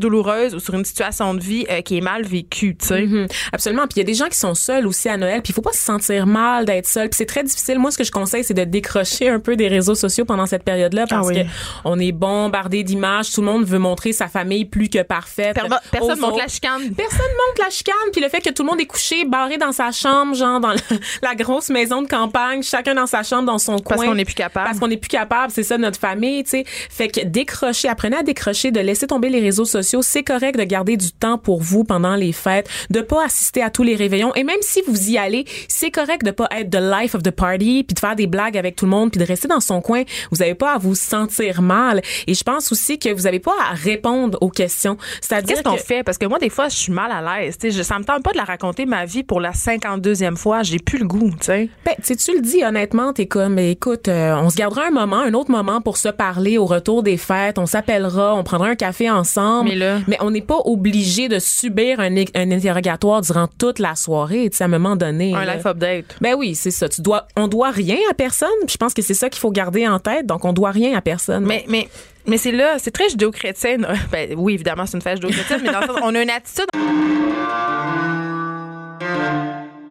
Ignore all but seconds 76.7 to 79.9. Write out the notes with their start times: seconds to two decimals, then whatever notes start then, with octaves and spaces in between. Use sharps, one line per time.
76.73 G2
76.87 F2
77.02 G2
77.16 A2
77.30 A#2
77.49 A#2
77.68 D3
77.87 E3
79.00 F3
79.14 D3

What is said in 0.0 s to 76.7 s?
douloureuse ou sur une situation de vie euh, qui est mal vécue, tu sais. Mhm. Absolument. Puis il y a des gens qui sont seuls aussi à Noël. Puis il faut pas se sentir mal d'être seul. Puis c'est très difficile. Moi, ce que je conseille, c'est de décrocher un peu des réseaux sociaux pendant cette période-là parce Ah oui. que on est bombardé d'images. Tout le monde veut montrer sa famille plus que parfaite. Per- Personne montre la chicane. Personne montre la chicane, puis le fait que tout le monde est couché, barré dans sa chambre, genre dans la grosse maison de campagne, chacun dans sa chambre, dans son coin. Parce qu'on n'est plus capable. Parce qu'on n'est plus capable, c'est ça notre famille, tu sais. Fait que décrocher, apprenez à décrocher, de laisser tomber les réseaux sociaux. C'est correct de garder du temps pour vous pendant les fêtes, de pas assister à tous les réveillons. Et même si vous y allez, c'est correct de pas être the life of the party, puis de faire des blagues avec tout le monde, puis de rester dans son coin. Vous n'avez pas à vous sentir mal. Et je pense aussi que vous n'avez pas à répondre aux questions. C'est-à-dire Qu'est-ce qu'on fait? Parce que moi, des fois, je suis mal à l'aise. Tu sais, ça me tente pas de la raconter ma vie pour la 52e fois. J'ai plus le goût, tu sais. Ben, tu le dis honnêtement, t'es comme, écoute, euh, on se gardera un moment, un autre moment pour se parler au retour des fêtes. On s'appellera, on prendra un café ensemble. Mais là- on n'est pas obligé de subir un, interrogatoire durant toute la soirée. Tu sais, à un moment donné. Un là. life update. Ben oui, c'est ça. Tu dois, on doit rien à personne. Je pense que c'est ça qu'il faut garder en tête. Donc, on doit rien à personne. Mais, mais, mais c'est là, c'est très judéo-chrétienne. Ben, oui, évidemment, c'est une fête judéo-chrétienne, mais dans le sens, on a une attitude